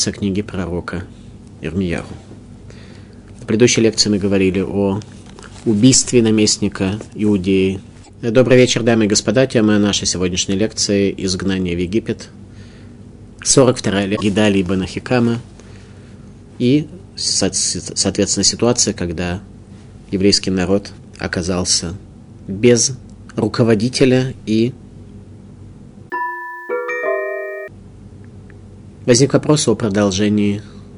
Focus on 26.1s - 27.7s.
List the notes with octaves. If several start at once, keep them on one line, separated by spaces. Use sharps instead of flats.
F4 B5 A6
F4 G#4 B4
D#6 A#6 D7
G4 A4 D#5 E5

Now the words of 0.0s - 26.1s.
со книги пророка Ирмияру. В предыдущей лекции мы говорили о убийстве наместника Иудеи. Добрый вечер, дамы и господа. Тема нашей сегодняшней лекции– «Изгнание в Египет». 42-я лекция Гидали Ибн Ахикама. И, соответственно, ситуация, когда еврейский народ оказался без руководителя и